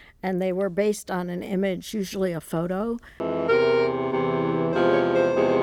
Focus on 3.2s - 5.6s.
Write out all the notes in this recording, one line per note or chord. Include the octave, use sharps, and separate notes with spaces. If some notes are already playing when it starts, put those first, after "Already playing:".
Already playing: F2 E3 G#3
E2 C3 E3 A#4
E2 C3 E3
E2 C3 F3 G#3 C5
C#5
C5
E2 C3 F3 G#3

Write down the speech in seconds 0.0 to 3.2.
and they were based on an image, usually a photo,